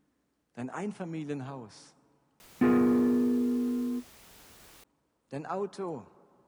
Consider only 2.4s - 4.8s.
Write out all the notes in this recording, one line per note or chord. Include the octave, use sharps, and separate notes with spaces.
B3 F4 G#4 A#4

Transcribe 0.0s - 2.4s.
dein Einfamilienhaus,